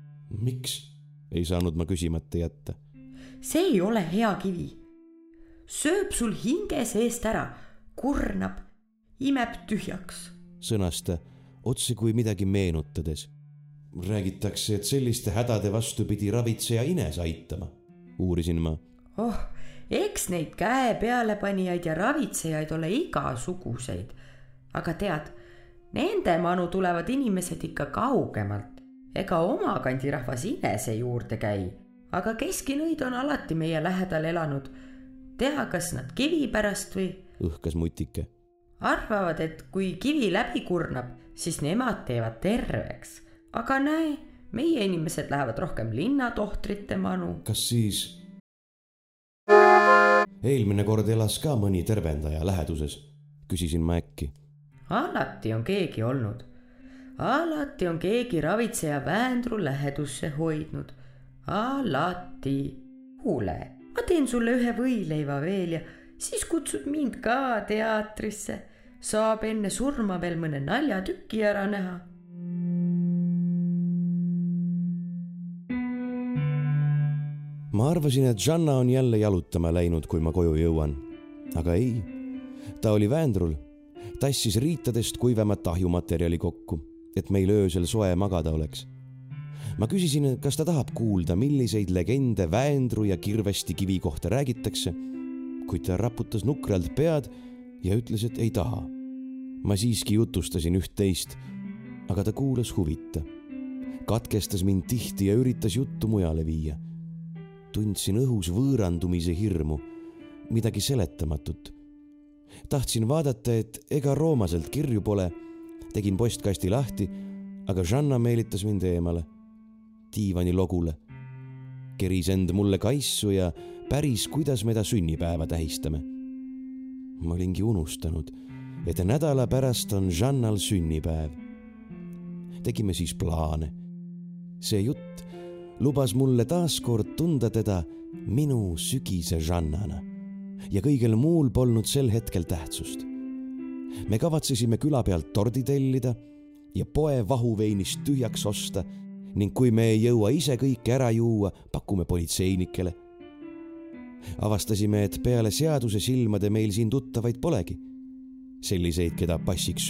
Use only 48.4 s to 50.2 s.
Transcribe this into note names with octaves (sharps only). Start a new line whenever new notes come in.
G#3 F4 F#4 G#4 D#5
C5 C6 F6